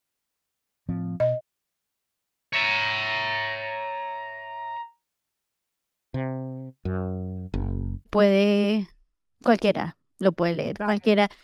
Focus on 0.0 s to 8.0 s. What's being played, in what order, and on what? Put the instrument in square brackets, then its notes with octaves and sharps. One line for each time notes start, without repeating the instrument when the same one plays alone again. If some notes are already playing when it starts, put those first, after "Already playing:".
[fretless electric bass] A2 F3 C4
[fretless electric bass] B2 [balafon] D#5
[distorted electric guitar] C#5 E5 [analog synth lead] A#5
[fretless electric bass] C3
F#2
F#1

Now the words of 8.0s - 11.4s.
puede, cualquiera lo puede leer, cualquiera